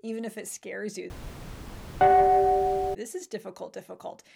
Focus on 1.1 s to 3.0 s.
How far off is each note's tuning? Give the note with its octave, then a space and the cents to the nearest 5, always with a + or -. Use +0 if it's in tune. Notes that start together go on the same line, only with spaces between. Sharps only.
G4 +0 D5 +0 F#5 +0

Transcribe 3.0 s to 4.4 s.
this is difficult difficult.